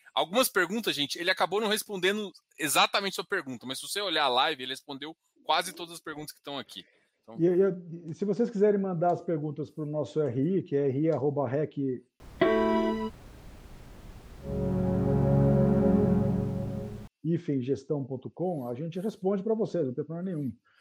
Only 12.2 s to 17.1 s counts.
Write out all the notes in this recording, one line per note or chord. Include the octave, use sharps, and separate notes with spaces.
A3 E4 F#4 G4 B5
C#2 A2 C#3 F#3 G#3